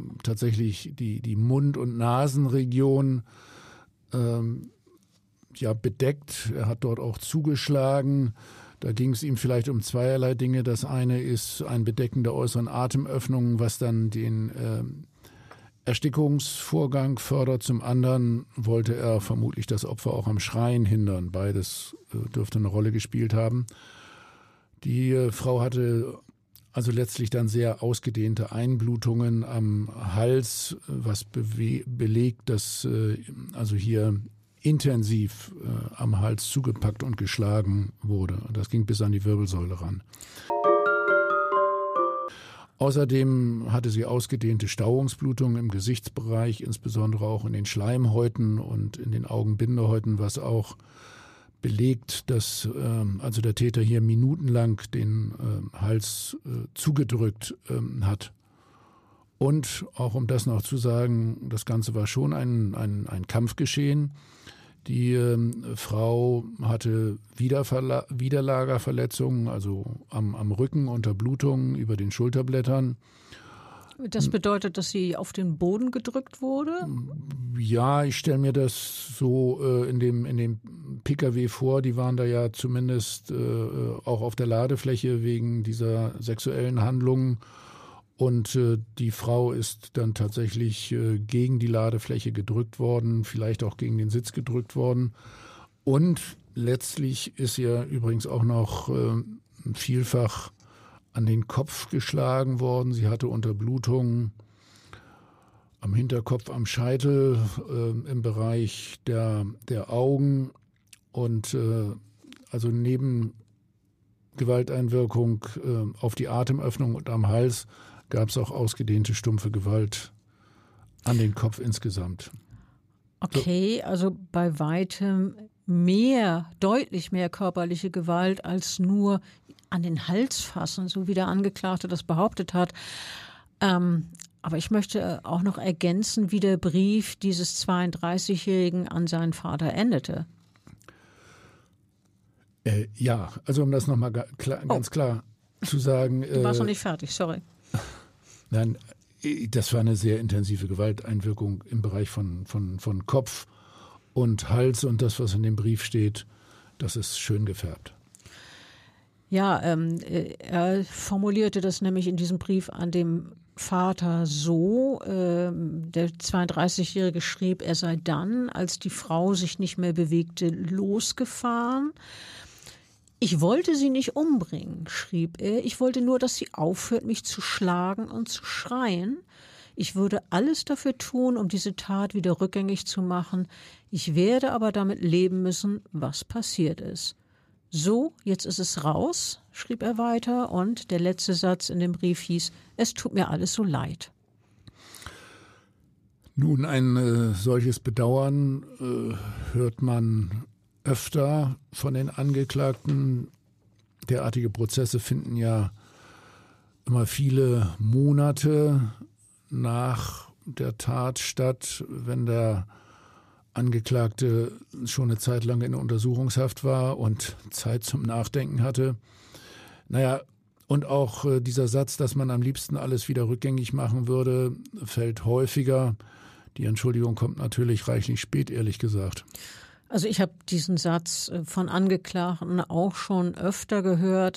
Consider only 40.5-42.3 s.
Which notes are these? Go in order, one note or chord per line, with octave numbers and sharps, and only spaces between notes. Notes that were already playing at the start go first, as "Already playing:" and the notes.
Already playing: F4 G#4 D5 F5 A#5
F4 G#4 D5 D6
F6
G4 D5 F6
D#6
G4 D5 C6
F4 C5 D6